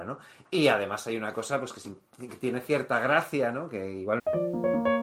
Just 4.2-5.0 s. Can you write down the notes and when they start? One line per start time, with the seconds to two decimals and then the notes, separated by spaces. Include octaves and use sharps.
4.26 D#5
4.33 F3 D5
4.53 A#3
4.64 C#5
4.74 A#3
4.85 C#5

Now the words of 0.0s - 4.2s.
¿no? Y además hay una cosa pues que, sí- que tiene cierta gracia, ¿no? Que igual